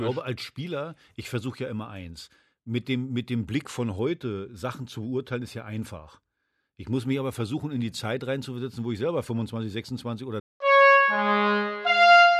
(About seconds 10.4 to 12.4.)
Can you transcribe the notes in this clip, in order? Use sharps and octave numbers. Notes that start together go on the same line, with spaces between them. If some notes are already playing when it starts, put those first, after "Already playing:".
C#5
G#3
F5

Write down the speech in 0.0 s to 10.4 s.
glaube, als Spieler, ich versuche ja immer eins. Mit dem, mit dem Blick von heute Sachen zu beurteilen, ist ja einfach. Ich muss mich aber versuchen, in die Zeit reinzuversetzen, wo ich selber 25, 26 oder